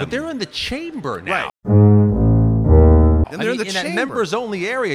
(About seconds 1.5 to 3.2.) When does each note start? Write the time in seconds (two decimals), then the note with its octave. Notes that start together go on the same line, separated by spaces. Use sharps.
1.67 G#2
2.13 A1
2.65 D#2